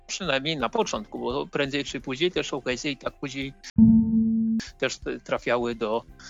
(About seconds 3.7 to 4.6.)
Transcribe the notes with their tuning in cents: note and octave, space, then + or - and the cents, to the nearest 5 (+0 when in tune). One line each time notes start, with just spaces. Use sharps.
A3 +30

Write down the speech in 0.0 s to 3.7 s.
Przynajmniej na początku, bo prędzej czy później te showcase i tak później